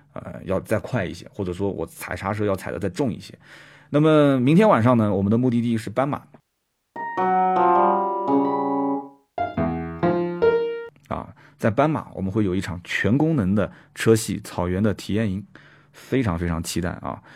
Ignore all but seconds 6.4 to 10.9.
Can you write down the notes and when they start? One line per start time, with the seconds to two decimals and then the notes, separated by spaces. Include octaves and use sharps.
6.96 A#5
7.17 F#3
7.56 F3
7.75 G3
8.28 C#3
8.45 B5
9.38 F5
9.57 E2
10.03 F3
10.42 A#4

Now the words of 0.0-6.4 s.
呃，要再快一些，或者说我踩刹车要踩的再重一些。那么明天晚上呢，我们的目的地是斑马